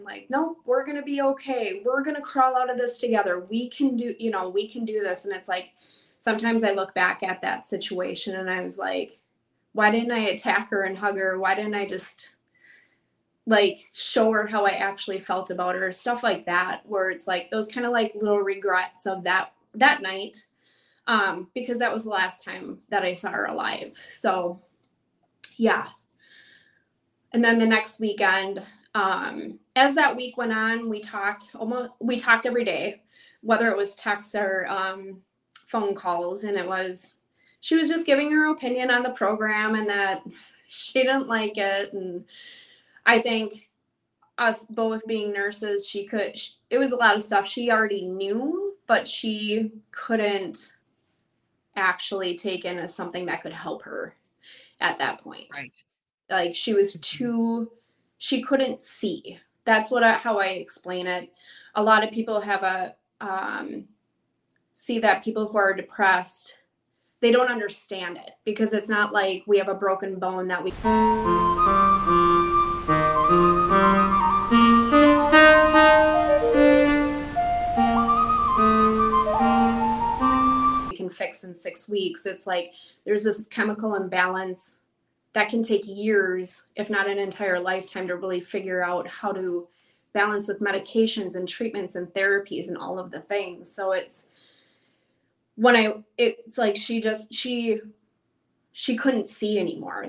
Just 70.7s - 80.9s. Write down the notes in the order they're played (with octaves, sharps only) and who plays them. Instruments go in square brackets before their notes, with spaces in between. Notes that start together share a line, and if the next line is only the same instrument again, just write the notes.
[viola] A3 [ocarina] A#5
[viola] F3 [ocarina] C6
[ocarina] D#6
[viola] G3 [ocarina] D6
[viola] F3 [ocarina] D6
[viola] D#3 [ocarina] D6
[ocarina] D6
C6
D6
[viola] F3 [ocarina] D#6
[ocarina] D#6
D#6
[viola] G3 [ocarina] D6
[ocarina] C6
D#6
D6
A#5
D6
[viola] A#3 [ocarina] D6
[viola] D4 [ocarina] D#6
[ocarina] C6
A5
[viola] D#4 [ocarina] A#5
[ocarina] C6
[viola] D#4 [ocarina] A5
[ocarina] F5
D5
A#4
[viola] D4 [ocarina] C5
[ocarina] F5
[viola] A#3 [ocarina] G5
[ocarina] F5
D6
D6
D#6
D#6
D6
C6
[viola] A3 [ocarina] D#6
[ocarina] D6
C6
D#5
A5
[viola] A#3 [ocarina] G5
[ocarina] A5
A#5
[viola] C4 [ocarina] D6